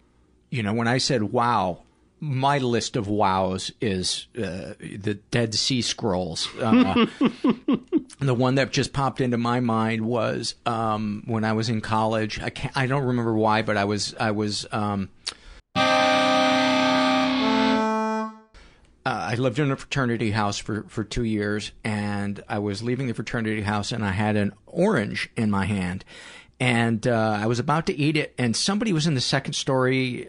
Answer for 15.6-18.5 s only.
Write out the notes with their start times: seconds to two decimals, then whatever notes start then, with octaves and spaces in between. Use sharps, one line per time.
15.76 C4 D4 D#5 G5 D6
17.39 A3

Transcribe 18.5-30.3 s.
uh, I lived in a fraternity house for for two years, and I was leaving the fraternity house, and I had an orange in my hand, and uh, I was about to eat it, and somebody was in the second story